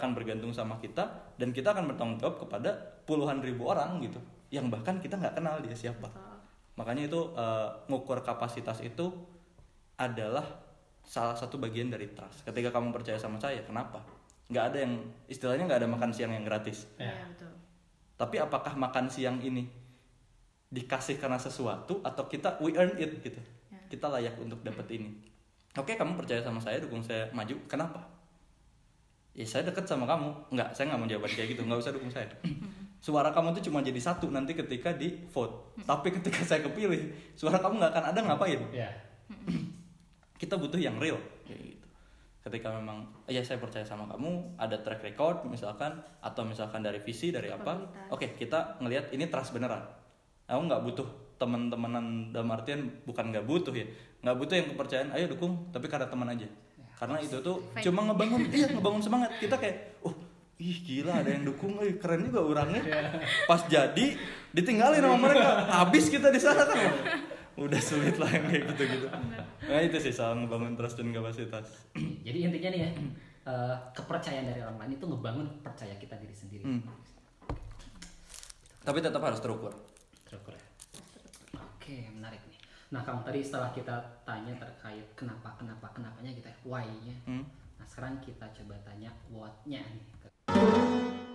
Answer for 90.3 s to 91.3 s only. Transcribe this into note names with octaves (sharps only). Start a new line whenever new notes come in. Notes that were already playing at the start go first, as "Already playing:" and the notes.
F#2
G3
A3
F#2
B3